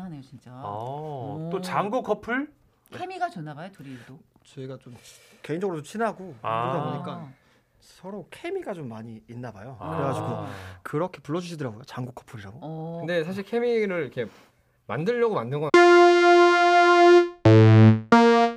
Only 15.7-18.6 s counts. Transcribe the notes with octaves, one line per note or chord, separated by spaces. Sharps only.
F4
A2
A#3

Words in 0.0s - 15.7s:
하네요, 진짜. 어, 오. 또 장고 커플? 케미가 좋나 봐요, 둘이도. 저희가 좀 개인적으로 좀 친하고 아. 그러다 보니까 서로 케미가 좀 많이 있나 봐요. 아. 그래가지고 그렇게 불러주시더라고요. 장국 커플이라고. 어. 근데 사실 케미를 이렇게 만들려고 만든 건